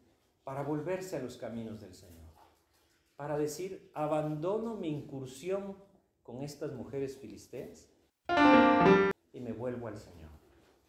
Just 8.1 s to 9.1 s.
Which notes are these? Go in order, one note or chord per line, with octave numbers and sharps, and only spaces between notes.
F4
D4
C4
A#3
F3
G3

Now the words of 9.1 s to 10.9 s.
y me vuelvo al Señor.